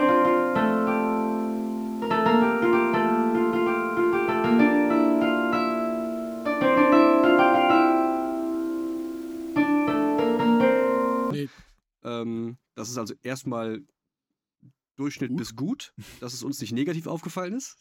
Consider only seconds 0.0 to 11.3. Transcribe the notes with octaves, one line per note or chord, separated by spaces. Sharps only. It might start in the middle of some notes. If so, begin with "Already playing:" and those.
Already playing: C4 D4 C5 D5
F4
F4
A3 A4
G4
A#4
A3 A4
A#3 A#4
G4
F4
G4
A3 A4
F4
F4
G4
F4
G4
A3 A4
A#3 A#4
D4 D5
E4 E5
F4 F5
E4 E5
D4 D5
C4 C5
D4 D5
E4 E5
F4 F5
G4 G5
F4 F5
E4 E5
D4 D5
A3 A4
A#3 A#4
A#3 A#4
C4 C5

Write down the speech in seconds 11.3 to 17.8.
Nee. Ähm, das ist also erstmal Durchschnitt gut. bis gut, dass es uns nicht negativ aufgefallen ist.